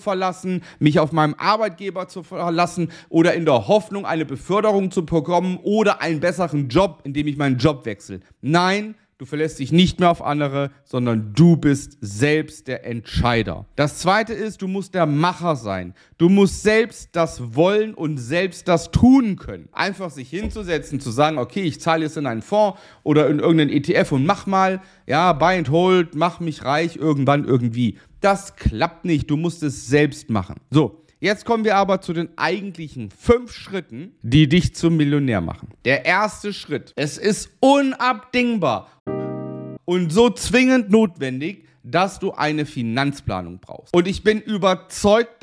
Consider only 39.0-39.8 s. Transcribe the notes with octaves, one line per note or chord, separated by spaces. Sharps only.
C3 G3 A#3 D#4 G4